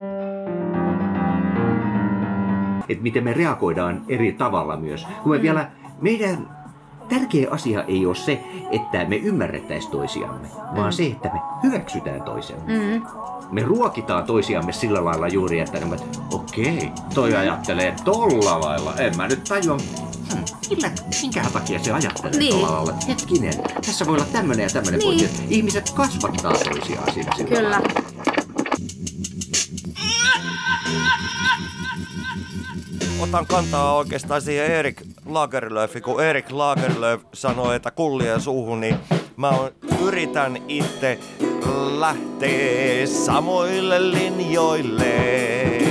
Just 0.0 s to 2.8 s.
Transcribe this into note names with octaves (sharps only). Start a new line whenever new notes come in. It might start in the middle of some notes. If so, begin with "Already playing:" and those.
Already playing: G3
F3
G#2
F2
G2
G2
F2
G2
A#2
G#2
G#2
G2
G2
G2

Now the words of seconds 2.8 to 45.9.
Että miten me reagoidaan eri tavalla myös. Kun me mm. vielä, meidän tärkeä asia ei ole se, että me ymmärrettäisiin toisiamme, vaan Mm. se, että me hyväksytään toisemme. Mm. Me ruokitaan toisiamme sillä lailla juuri, että me, okei, toi ajattelee tolla lailla. En mä nyt tajua, hmm, millä, minkähän takia se ajattelee Niin. tolla lailla. Hetkinen, tässä voi olla tämmönen ja tämmönen Niin. pointti. Ihmiset kasvattaa toisiaan siinä sillä Kyllä. lailla. otan kantaa oikeastaan siihen Erik Lagerlöfiin, kun Erik Lagerlöf sanoi, että kullien suuhun, niin mä yritän itse lähteä samoille linjoille,